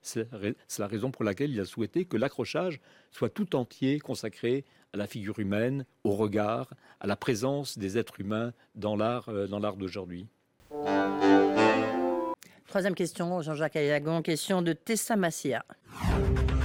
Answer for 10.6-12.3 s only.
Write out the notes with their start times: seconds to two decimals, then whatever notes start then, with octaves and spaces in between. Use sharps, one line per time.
10.69 D3
10.86 G2 G3
11.04 D3
11.21 G2 D3
11.39 G3
11.55 A2 C4
11.73 C4
11.91 F3
12.08 E4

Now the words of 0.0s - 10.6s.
C'est la raison pour laquelle il a souhaité que l'accrochage soit tout entier consacré à la figure humaine, au regard, à la présence des êtres humains dans l'art, euh, dans l'art d'aujourd'hui.